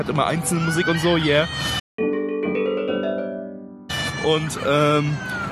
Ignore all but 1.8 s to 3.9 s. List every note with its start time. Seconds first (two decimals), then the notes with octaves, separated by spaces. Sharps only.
1.98 G3 B3 D4 A4
2.13 G#4
2.29 A4
2.43 G3 B3 D4 G#4 A#4
2.55 A4 B4
2.66 A#4 C5
2.77 B4 C#5
2.88 G3 B3 D4 C5 D5
3.03 D5 E5
3.18 C#5 D#5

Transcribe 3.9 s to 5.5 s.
und ähm,